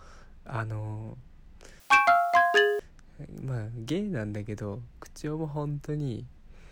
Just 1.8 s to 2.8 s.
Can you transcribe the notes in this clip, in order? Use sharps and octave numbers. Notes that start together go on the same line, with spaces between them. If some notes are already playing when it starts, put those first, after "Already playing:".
G#5 C#6 G6 D7 E7
F5 E6 F6
F5 C6 G#6
G#4 G#6 A6 F#7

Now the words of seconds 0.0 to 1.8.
あの